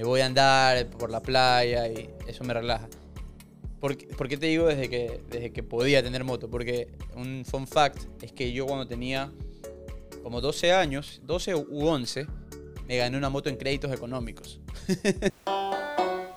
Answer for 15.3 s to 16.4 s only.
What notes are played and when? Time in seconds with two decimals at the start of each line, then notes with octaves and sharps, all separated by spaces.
15.47 G3
15.72 D4
15.98 F#3 F#4